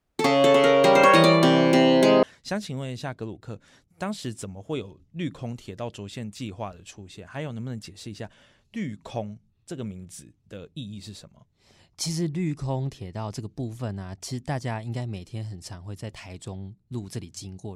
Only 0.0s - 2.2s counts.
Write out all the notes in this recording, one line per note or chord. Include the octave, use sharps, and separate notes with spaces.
A4
C#3 G#4
A4
C#3
A#4
G3 A#4
C5
C#5
E3 D#5
D5
C3
C3
G#3